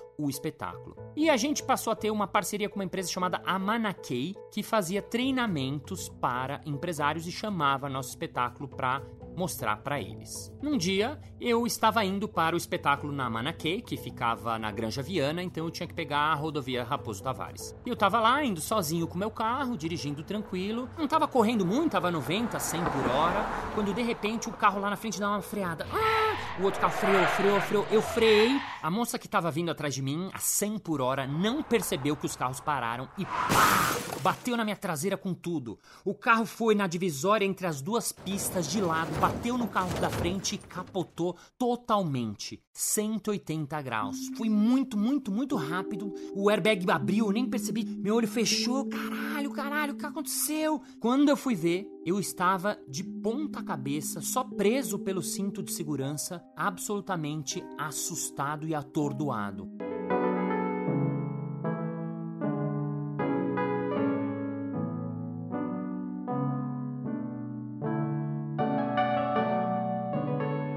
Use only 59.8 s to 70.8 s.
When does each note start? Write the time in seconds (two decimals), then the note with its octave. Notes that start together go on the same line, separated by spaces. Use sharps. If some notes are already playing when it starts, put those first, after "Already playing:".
Already playing: F#3 B3 D4 G#4 B4 E5 G#5
59.91 A4
60.10 F#3 B3 D4 B4
60.24 A4
60.37 G#4
60.50 A4
60.87 C#3 E3 G#3
61.64 E3 A3 E4
62.41 D3 G#3 D4
63.19 B2 F#3 C#4 E4 G#4 B4
63.57 G#4 B4
63.91 D5
63.96 A2 G#3 C#4 A4 C#5
64.73 A2 E3 B3
65.51 F#3 B3 D4
66.27 C#3 G#3 B3
67.05 B2 A3 D4
67.82 D3 A3 E4
68.59 B2 A3 C#4 D5 F#5
68.78 E5 G#5
68.97 D5 F#5
69.17 C#5 E5
69.36 B2 F#3 A3 D5 F#5
70.13 D3 G#3 B3 D4 C#5
70.27 B4
70.40 A4 C#5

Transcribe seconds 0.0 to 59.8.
o espetáculo. E a gente passou a ter uma parceria com uma empresa chamada Amanakei, que fazia treinamentos para empresários e chamava nosso espetáculo para mostrar para eles. Num dia, eu estava indo para o espetáculo na Manaquê, que ficava na Granja Viana, então eu tinha que pegar a rodovia Raposo Tavares. Eu tava lá, indo sozinho com meu carro, dirigindo tranquilo, não tava correndo muito, tava 90, 100 por hora, quando de repente o carro lá na frente dá uma freada. Ah! O outro carro freou, freou, freou. Eu freiei, a moça que tava vindo atrás de mim, a 100 por hora, não percebeu que os carros pararam e pá! Bateu na minha traseira com tudo. O carro foi na divisória entre as duas pistas de lado, bateu no carro da frente e capotou totalmente. 180 graus. Foi muito, muito, muito rápido. O airbag abriu, eu nem percebi. Meu olho fechou. Caralho, caralho, o que aconteceu? Quando eu fui ver, eu estava de ponta cabeça, só preso pelo cinto de segurança, absolutamente assustado e atordoado.